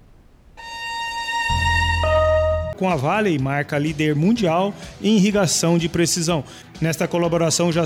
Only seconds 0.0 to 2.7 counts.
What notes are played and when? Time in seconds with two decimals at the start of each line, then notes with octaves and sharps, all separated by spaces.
0.61 A#5
1.50 E1
2.04 D#5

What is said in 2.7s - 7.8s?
com a Vale, marca líder mundial em irrigação de precisão. Nesta colaboração já